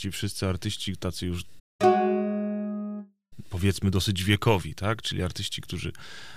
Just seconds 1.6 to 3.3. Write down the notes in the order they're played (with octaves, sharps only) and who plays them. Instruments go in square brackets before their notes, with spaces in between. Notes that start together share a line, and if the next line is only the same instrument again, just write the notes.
[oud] G#3 F#4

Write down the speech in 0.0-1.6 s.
ci wszyscy artyści, tacy już